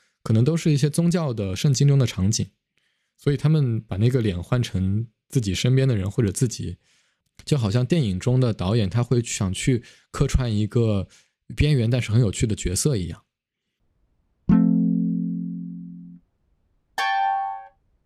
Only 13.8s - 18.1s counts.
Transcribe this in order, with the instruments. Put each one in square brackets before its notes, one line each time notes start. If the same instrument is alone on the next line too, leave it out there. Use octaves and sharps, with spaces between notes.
[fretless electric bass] F3 A3 C4
[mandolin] C#5 G5 A5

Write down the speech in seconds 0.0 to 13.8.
可能都是一些宗教的圣经中的场景，所以他们把那个脸换成自己身边的人或者自己，就好像电影中的导演他会想去客串一个边缘但是很有趣的角色一样。